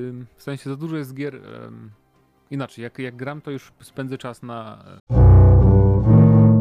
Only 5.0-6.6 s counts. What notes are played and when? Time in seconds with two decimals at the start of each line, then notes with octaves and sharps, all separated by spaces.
5.12 B1 F#2
5.62 G2
6.02 A2 D#3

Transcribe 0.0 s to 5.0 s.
w sensie za dużo jest gier. ym, inaczej, jak, jak gram, to już spędzę czas na,